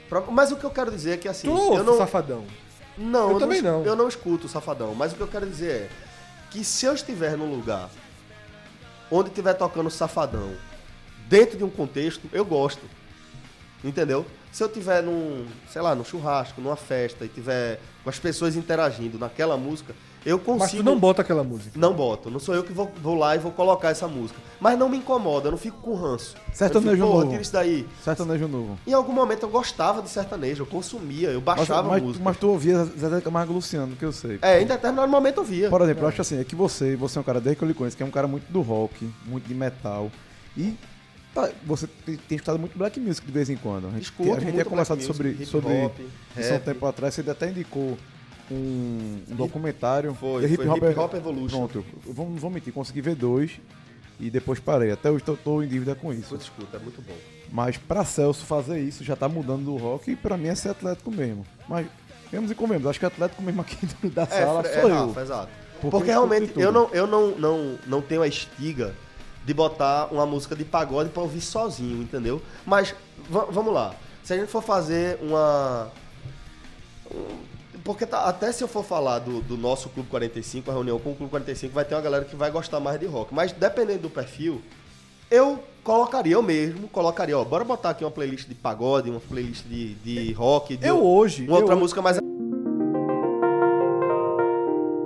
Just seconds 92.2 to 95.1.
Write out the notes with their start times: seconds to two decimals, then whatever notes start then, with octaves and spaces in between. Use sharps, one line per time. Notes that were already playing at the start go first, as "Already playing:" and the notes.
Already playing: C4 F4
92.40 A#3
92.52 C4
92.66 A#3 D#4
92.80 D#4 G4
92.94 G4 C5
93.09 G4 C5
93.23 F4 A#4
93.42 F4 A#4
93.62 F4 A#4
93.81 G4 C5
94.02 C5
94.10 A#4 D#5
94.39 F4 A#4
94.67 D#4 G4